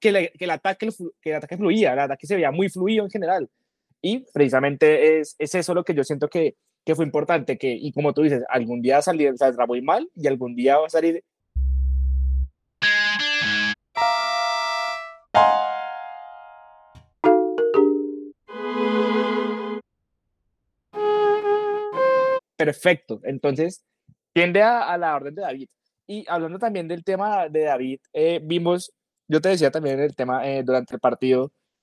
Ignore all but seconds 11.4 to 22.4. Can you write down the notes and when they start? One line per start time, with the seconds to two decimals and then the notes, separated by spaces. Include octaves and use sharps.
11.56 C2
12.83 G#3 G#6
13.20 D4
13.41 D#2 G#2
13.97 E5 F5 A#5 D6
15.34 D#5 F5 F#5 G#5 A#5 C6
17.24 D#4 F#4 A4 F5
17.58 A#4
17.74 D4 G4 G#4
18.52 A3 B3 G#4 B4 C6
20.97 G#4
21.45 G#4
21.94 C5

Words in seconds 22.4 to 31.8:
perfecto. Entonces, tiende a, a la orden de David. Y hablando también del tema de David, eh, vimos, yo te decía también el tema eh, durante el partido,